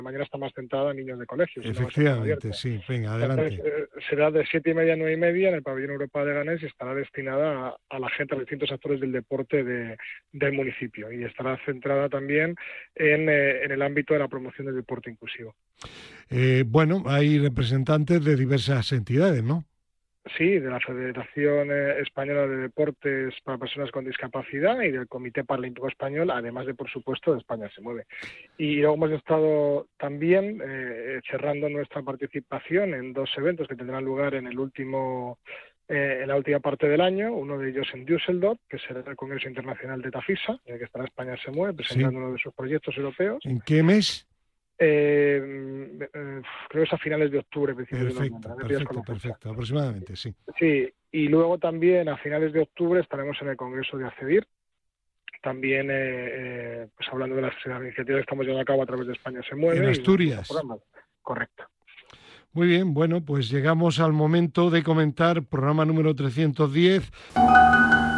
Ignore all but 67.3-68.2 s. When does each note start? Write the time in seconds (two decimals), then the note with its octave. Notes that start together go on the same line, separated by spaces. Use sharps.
67.36 D#2 F#5
67.48 D#6
67.55 F#6
67.73 D#2 F#6
67.92 F#6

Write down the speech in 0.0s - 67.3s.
de mañana está más centrada en niños de colegio. Efectivamente, sí, venga, adelante. Eh, será de siete y media a nueve y media en el pabellón Europa de Ganés y estará destinada a, la gente, a los distintos actores del deporte del municipio y estará centrada también en, eh, en, el ámbito de la promoción del deporte inclusivo. Eh, bueno, hay representantes de diversas entidades, ¿no? Sí, de la Federación eh, Española de Deportes para Personas con Discapacidad y del Comité Paralímpico Español, además de, por supuesto, de España se mueve. Y luego hemos estado también eh, cerrando nuestra participación en dos eventos que tendrán lugar en el último eh, en la última parte del año, uno de ellos en Düsseldorf, que será el Congreso Internacional de Tafisa, en el que estará España se mueve, presentando uno de sus proyectos europeos. ¿En qué mes? Eh, eh, creo que es a finales de octubre. Perfecto, perfecto, perfecto, aproximadamente, sí. Sí, y luego también a finales de octubre estaremos en el Congreso de ACEDIR, también eh, pues hablando de las iniciativas que estamos llevando a cabo a través de España se mueve. En Asturias. Correcto. Muy bien, bueno, pues llegamos al momento de comentar programa número 310